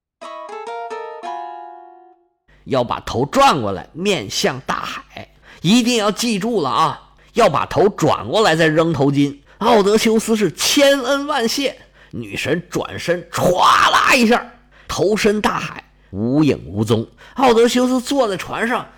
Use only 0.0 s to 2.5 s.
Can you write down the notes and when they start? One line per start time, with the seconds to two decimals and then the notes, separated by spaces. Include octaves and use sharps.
0.21 E4 D#5 B5 C#6
0.49 G#4 A4
0.67 A#4 F5
0.90 A4 A#4 D#5
1.23 F4 F#4 G#5 B5